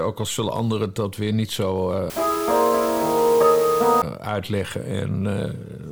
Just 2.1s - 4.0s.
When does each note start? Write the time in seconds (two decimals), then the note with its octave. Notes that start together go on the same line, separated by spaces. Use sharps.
2.16 E4 G#4 E5
2.47 A#3 C5 D5
2.74 E4
3.01 D#3
3.40 A4 C#5 D#5
3.80 A#3 B3